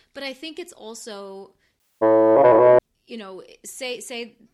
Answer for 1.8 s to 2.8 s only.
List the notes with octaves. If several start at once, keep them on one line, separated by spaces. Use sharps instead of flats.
A2
C#3
B2
A2
B2